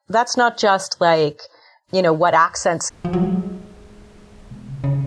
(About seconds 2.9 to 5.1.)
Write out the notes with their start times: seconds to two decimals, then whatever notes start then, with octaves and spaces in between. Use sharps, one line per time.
3.05 F3
3.13 F#3
3.22 G#3
4.51 B2
4.68 C#3
4.84 C#3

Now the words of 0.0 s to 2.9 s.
that's not just like, you know, what accents